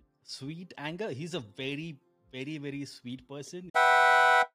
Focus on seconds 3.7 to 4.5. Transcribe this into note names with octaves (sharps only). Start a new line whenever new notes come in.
B4 E5 F#5 G5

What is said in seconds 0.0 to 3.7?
sweet anger. He's a very, very, very sweet person.